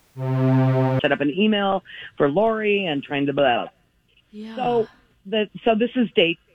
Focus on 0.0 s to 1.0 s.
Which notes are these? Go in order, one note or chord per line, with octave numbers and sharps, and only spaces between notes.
C3